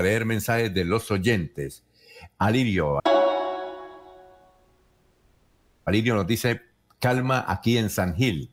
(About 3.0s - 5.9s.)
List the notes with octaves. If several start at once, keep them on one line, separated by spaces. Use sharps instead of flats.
F#4 C#5 F#5 G#5